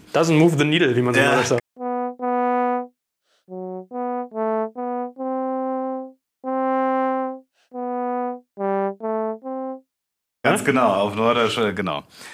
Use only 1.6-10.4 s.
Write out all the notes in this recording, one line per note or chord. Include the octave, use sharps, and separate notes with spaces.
B3
B3
F#3
B3
A3
B3
C4
C4
B3
G3
A3
C4